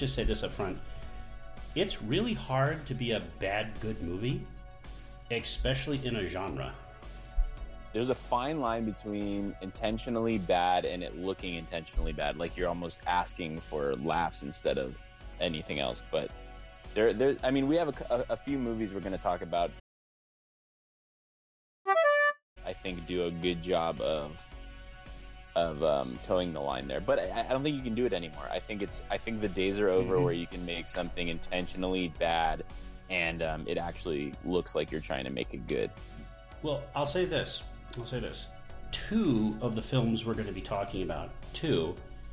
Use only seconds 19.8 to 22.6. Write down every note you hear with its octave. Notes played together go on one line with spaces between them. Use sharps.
G4
E5
D5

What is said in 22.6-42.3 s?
I think do a good job of of um, toeing the line there. But I, I don't think you can do it anymore. I think it's. I think the days are over Mhm. where you can make something intentionally bad and um, it actually looks like you're trying to make it good. Well, I'll say this. I'll say this. Two of the films we're going to be talking about, two,